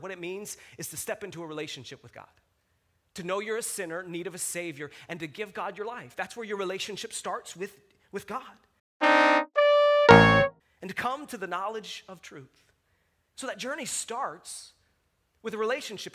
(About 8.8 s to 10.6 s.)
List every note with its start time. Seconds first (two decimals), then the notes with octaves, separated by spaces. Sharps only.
9.01 C4 D4 D#4
9.55 D5
10.09 A1 C4 A#4 C#5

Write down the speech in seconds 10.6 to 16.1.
and to come to the knowledge of truth. So that journey starts with a relationship.